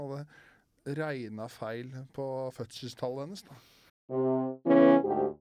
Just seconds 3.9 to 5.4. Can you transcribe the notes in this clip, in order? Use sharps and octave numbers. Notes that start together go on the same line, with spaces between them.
C3
C#3 E3 B3 C#4
D2 G#2 G4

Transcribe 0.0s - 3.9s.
hadde regna feil på fødselstallet hennes. da.